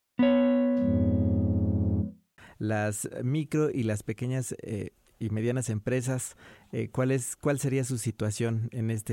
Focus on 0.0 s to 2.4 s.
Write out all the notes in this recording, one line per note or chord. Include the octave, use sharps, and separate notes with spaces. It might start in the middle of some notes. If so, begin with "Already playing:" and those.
B3 C#5
F2 G#2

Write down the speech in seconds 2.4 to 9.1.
las micro y las pequeñas eh, y medianas empresas? Eh, ¿cuál, es, ¿Cuál sería su situación en este?